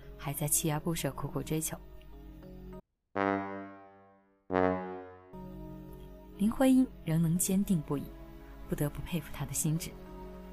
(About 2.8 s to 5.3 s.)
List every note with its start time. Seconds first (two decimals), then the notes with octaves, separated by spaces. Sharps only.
3.16 G2
4.51 F#2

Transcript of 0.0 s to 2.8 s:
还在锲而不舍苦苦追求。